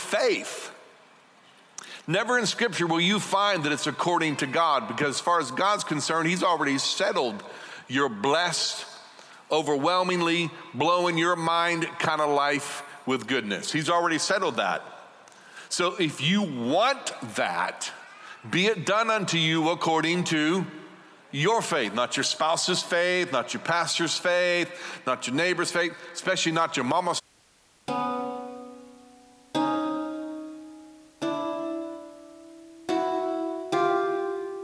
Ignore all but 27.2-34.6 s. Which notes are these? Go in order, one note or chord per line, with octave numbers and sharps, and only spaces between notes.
B3 C#4
C#4 D#4
D4 E4
E4 F#4
F4 G4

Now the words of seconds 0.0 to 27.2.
faith. Never in Scripture will you find that it's according to God, because as far as God's concerned, He's already settled your blessed, overwhelmingly blowing your mind kind of life with goodness. He's already settled that. So if you want that, be it done unto you according to your faith, not your spouse's faith, not your pastor's faith, not your neighbor's faith, especially not your mama's